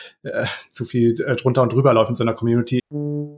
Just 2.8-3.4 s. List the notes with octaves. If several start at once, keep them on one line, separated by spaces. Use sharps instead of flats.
D3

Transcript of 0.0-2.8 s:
äh, zu viel äh, drunter und drüber läuft in so einer Community.